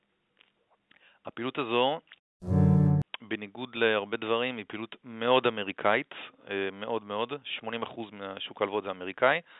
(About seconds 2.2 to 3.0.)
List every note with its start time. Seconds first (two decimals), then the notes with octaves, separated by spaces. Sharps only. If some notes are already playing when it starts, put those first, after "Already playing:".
2.45 F#2 D3